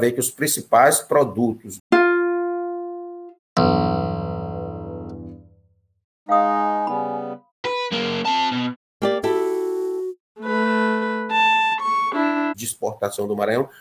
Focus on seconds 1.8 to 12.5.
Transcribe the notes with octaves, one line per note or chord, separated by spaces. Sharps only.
F4
B1 E2 G2
G#3 D#4 F5 G#5 D#6
C#3 G3 B3 B5
B4
F#2 A#3
C4 A5
B2
A#3 G4 D5
E4 F#4 G4 A4
A3 B4
A5
C#6
D4 E4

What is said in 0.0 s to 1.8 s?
ver que os principais produtos